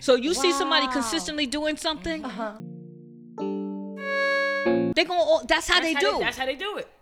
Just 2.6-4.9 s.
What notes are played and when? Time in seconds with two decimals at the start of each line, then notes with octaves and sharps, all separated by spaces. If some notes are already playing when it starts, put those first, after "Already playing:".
Already playing: D3 F3 A#3
3.38 G3 D4 A4
4.02 C#5
4.66 A#2 F3 C#4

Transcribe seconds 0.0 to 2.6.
so you see somebody consistently doing something, Uh-huh.